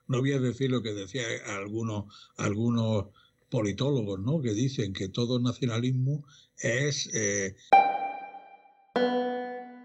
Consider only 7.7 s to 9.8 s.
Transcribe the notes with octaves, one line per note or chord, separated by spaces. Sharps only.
G5
B3